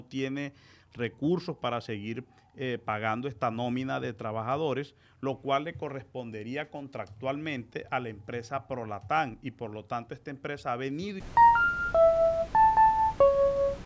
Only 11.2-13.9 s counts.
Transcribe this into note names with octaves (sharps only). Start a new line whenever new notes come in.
A#5
F6
E5
A5
A5
C#5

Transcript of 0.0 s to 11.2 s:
tiene recursos para seguir eh, pagando esta nómina de trabajadores, lo cual le correspondería contractualmente a la empresa Prolatán y por lo tanto esta empresa ha venido